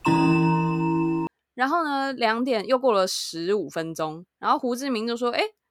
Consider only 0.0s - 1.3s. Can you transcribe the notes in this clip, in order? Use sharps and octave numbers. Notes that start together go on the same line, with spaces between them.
E3 C#4 E4 A#5 C6 E7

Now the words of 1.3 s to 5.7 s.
然后呢，两点又过了十五分钟，然后胡志明就说：“哎，